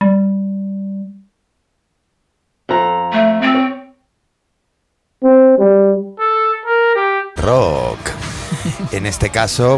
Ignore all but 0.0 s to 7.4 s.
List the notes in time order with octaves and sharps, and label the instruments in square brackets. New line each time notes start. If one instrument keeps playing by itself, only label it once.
[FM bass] G3
[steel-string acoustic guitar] F2 A#5
[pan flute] A3
C4
[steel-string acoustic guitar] C#5
[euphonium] C4
G3
[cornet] A4
A#4
G4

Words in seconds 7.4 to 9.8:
rock. En este caso,